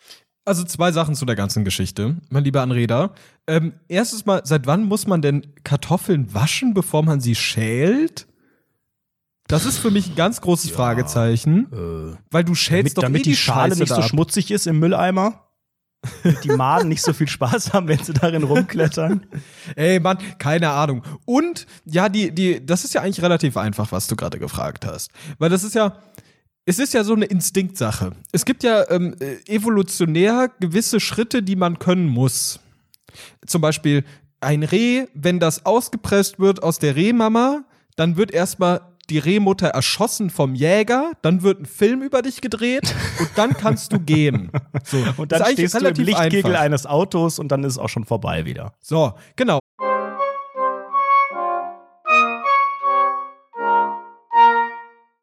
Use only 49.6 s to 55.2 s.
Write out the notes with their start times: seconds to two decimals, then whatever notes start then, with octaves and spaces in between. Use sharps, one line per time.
49.79 G#3 C#4 G4 C5 C6
50.17 C#5 C#6
50.55 G3 C4 G4 C5 C6
50.92 C#5 C#6
51.31 G3 C#4 F4
52.06 A#3 F4 D#5 D#6
52.44 C#5 C#6
52.81 C4 G4 C#5 C#6
53.56 G#3 C#4 F4 A#4 A#5
54.32 A#3 F4 A#4 A#5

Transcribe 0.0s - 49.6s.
Also zwei Sachen zu der ganzen Geschichte, mein lieber Anreda. Ähm, erstes Mal, seit wann muss man denn Kartoffeln waschen, bevor man sie schält? Das ist für mich ein ganz großes ja, Fragezeichen, äh, weil du schälst damit, doch damit eh die, die Schale nicht so schmutzig ist im Mülleimer. die Maden nicht so viel Spaß haben, wenn sie darin rumklettern. Ey, Mann, keine Ahnung. Und ja, die, die, das ist ja eigentlich relativ einfach, was du gerade gefragt hast. Weil das ist ja, es ist ja so eine Instinktsache. Es gibt ja ähm, evolutionär gewisse Schritte, die man können muss. Zum Beispiel ein Reh, wenn das ausgepresst wird aus der Rehmama, dann wird erstmal die Rehmutter erschossen vom Jäger, dann wird ein Film über dich gedreht und dann kannst du gehen. So. Und dann stehst du im Lichtkegel einfach. eines Autos und dann ist es auch schon vorbei wieder. So, genau.